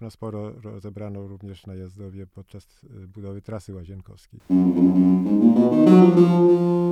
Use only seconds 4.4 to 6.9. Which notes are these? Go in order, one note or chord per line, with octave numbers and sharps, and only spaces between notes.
F#2
F2
F2
F#2
F#2
G#2
A#2
B2
D#3
F#3
F3
F3
F3